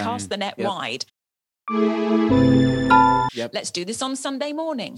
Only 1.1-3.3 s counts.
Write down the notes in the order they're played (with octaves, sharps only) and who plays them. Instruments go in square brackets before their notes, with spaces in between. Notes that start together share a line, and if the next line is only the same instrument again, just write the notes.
[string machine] A3 E4 G#4 [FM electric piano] D6
[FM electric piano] G1 C4 B4 [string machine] C3 A6
[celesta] A5 B5 F6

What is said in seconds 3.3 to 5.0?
Yep. Let's do this on Sunday morning.